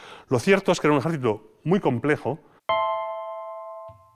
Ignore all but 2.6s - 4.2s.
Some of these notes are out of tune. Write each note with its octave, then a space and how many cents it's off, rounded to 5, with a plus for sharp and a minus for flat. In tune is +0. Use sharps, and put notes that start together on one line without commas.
E5 +0 A5 -5 C6 +0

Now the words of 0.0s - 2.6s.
Lo cierto es que era un ejército muy complejo,